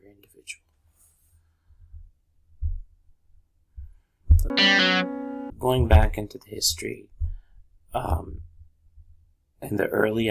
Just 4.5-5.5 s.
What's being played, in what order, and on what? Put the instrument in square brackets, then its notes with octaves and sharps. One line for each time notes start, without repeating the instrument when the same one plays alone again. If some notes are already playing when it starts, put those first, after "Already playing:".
Already playing: [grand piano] B3 C#4
[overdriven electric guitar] G3
F#3